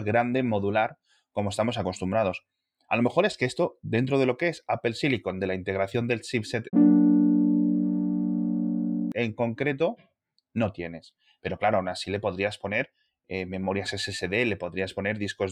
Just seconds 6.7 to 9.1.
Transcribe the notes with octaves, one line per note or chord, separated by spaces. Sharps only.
F#3 A#3 D4